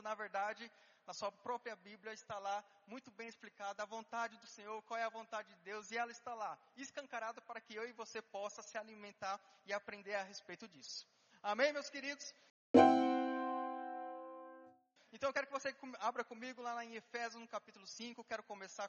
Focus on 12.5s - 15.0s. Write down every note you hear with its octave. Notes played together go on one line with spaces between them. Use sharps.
C4 E4 C5 F#5 G5